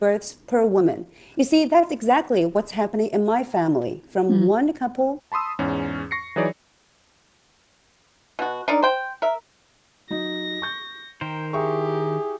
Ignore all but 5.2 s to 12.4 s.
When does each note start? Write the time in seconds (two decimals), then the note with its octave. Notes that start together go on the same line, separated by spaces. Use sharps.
5.32 A5 B5 C6 D#6 E6
5.59 E2 G#2 C#4
6.11 C#6 A#6 C7 C#7
6.36 E3 F#3 D#4 G#4 C#5 D5
8.39 B2 F#4
8.68 D4 D#4 A#4 D5
8.82 C5 G5
9.22 A#4 E5
10.10 F#3 D#4 D#5 A#6
10.62 C#6 G6
11.21 D#3 A#4 C5 G5
11.53 E4 G4 G#4 E5 G5 C#6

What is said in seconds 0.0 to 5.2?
births per woman. You see, that's exactly what's happening in my family from mm. one couple,